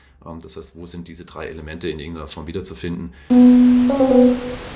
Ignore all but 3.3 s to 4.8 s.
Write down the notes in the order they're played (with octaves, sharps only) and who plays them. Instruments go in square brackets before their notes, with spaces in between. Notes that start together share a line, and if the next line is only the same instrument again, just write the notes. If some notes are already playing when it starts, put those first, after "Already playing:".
Already playing: [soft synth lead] B3
C#4
C4
B3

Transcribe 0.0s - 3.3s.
Ähm, das heißt, wo sind diese drei Elemente in irgendeiner Form wiederzufinden?